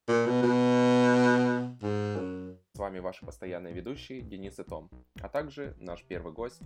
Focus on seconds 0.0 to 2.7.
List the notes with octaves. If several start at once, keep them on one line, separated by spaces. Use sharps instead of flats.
A#2
B2
B2
G#2
F#2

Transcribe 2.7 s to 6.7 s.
вами ваши постоянные ведущие Денис и Том, а также наш первый гость